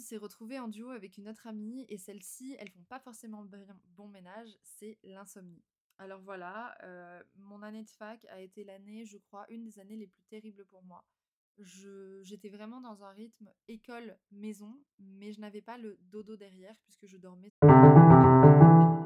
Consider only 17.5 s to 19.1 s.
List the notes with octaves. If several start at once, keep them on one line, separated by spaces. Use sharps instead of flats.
D3
C3
D3
E3
C3
C3
D3
E3